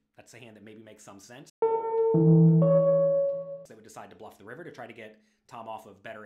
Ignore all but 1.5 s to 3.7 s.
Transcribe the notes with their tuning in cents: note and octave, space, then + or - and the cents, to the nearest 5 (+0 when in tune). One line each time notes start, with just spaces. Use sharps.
A4 +45
E3 -25
C#5 +10